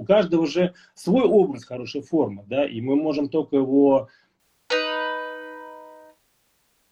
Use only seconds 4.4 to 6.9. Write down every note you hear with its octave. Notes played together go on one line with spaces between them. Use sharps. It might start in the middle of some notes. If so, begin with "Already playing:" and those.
D#4 B4